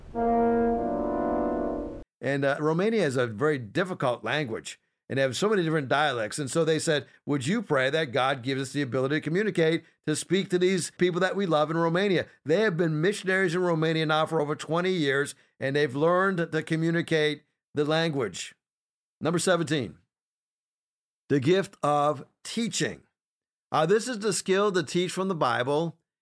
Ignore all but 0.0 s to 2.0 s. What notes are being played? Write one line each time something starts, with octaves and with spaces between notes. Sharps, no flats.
A2 A#3
F#3 A#3 B3 D4 E4 F4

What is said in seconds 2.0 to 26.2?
and uh, Romania is a very difficult language and they have so many different dialects. And so they said, Would you pray that God gives us the ability to communicate, to speak to these people that we love in Romania? They have been missionaries in Romania now for over 20 years, and they've learned to communicate the language. Number 17, the gift of teaching. Uh, this is the skill to teach from the Bible